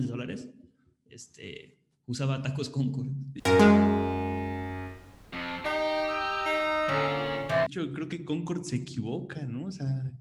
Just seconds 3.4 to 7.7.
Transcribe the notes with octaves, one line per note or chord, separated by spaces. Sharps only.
F#2 A#4
G#3
F2
D#4 G4 A#5
D#5 A#5 E6
D#4
A#2 D3 C#4
D#2 C3 E3 C5 D5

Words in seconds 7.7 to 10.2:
hecho, creo que Concord se equivoca, ¿no? O sea,